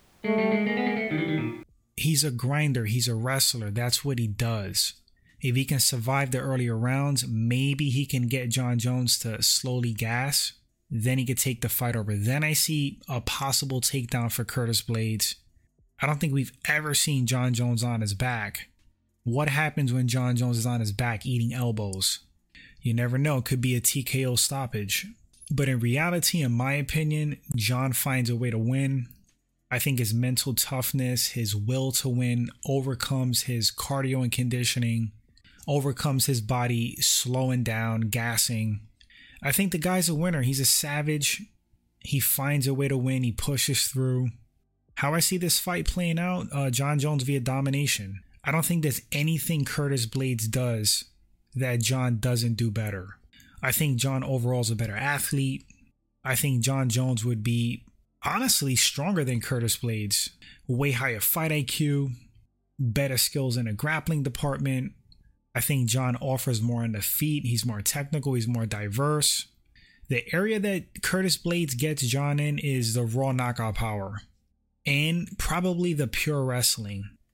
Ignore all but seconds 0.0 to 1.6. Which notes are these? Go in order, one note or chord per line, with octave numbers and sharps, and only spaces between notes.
G#3 A3
G3
G#3
G#3 A#3
B3
A#3
A3
D#3 G3
E3
D#3
A#2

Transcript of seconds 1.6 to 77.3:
he's a grinder, he's a wrestler. That's what he does. If he can survive the earlier rounds, maybe he can get Jon Jones to slowly gas. Then he could take the fight over. Then I see a possible takedown for Curtis Blaydes. I don't think we've ever seen Jon Jones on his back. What happens when Jon Jones is on his back eating elbows? You never know. It could be a TKO stoppage. But in reality, in my opinion, Jon finds a way to win. I think his mental toughness, his will to win overcomes his cardio and conditioning overcomes his body slowing down, gassing. I think the guy's a winner. He's a savage. He finds a way to win. He pushes through. How I see this fight playing out, uh, Jon Jones via domination. I don't think there's anything Curtis Blaydes does that Jon doesn't do better. I think Jon overall is a better athlete. I think Jon Jones would be honestly stronger than Curtis Blaydes, Way higher fight IQ, better skills in a grappling department, I think Jon offers more on the feet. He's more technical. He's more diverse. The area that Curtis Blaydes gets Jon in is the raw knockout power and probably the pure wrestling.